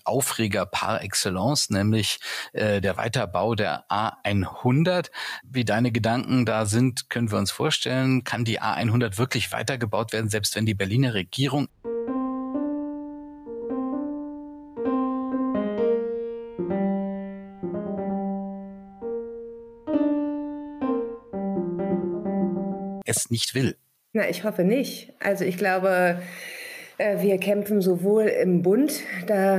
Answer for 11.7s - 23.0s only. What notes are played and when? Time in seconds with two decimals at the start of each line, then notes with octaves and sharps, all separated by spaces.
11.84 A#3
12.07 C4
12.54 D4
13.46 A#3
13.62 A#3
13.70 C4
13.92 D4
14.77 A#3
14.85 C4
15.32 C4
15.55 G#3
15.78 A#3
16.59 F3
16.70 G3
17.63 F3
17.74 G#3
17.86 G3
17.97 G3
18.10 G3
19.02 A#3
19.87 D#4
19.93 D4
20.81 C4
20.87 A#3
21.33 G3
21.56 F3
21.79 G3
21.90 F3
22.02 F3
22.14 G#3
22.25 G3
22.41 F3
22.56 G3
22.71 G3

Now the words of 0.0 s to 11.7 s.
Aufreger par excellence, nämlich äh, der Weiterbau der A100. Wie deine Gedanken da sind, können wir uns vorstellen. Kann die A100 wirklich weitergebaut werden, selbst wenn die Berliner Regierung